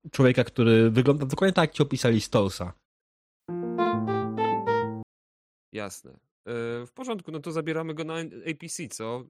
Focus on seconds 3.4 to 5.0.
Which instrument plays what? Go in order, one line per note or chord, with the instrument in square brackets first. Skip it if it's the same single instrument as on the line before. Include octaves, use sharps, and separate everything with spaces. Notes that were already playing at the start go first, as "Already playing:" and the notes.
[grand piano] F3
A#3
[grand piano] A3 [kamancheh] F4
[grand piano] A2
[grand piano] A2 [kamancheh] G4
[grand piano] A2
[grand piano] C4 [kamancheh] A4
[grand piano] G3
[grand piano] A2 [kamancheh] A#4
[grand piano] A2